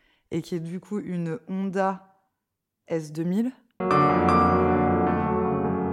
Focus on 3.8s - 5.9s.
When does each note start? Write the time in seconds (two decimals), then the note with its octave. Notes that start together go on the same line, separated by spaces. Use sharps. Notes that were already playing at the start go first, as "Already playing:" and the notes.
Already playing: F#3 A#3
3.91 D3 D6
4.09 F2
4.29 A#3 D6
4.49 F#3
4.68 D3
4.87 F2
5.07 A3
5.26 F#3
5.44 C#3
5.64 F#2